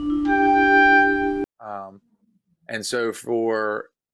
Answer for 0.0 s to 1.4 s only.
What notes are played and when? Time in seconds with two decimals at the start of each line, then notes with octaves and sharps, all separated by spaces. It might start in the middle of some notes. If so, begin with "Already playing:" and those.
Already playing: D4
0.10 E4
0.28 G4 G5
0.46 G4
0.64 G4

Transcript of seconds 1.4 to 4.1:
Um, and so for